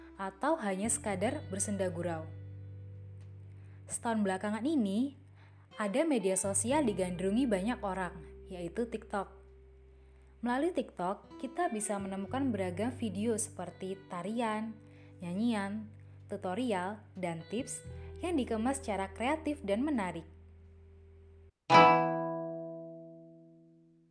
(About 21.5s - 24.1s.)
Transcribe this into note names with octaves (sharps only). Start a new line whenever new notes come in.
E3 B3 E4